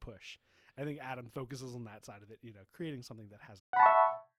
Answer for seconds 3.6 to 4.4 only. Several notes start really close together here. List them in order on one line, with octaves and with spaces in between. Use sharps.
F#5 B5 A5 C#6 E5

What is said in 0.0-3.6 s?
push. I think Adam focuses on that side of it, you know, creating something that has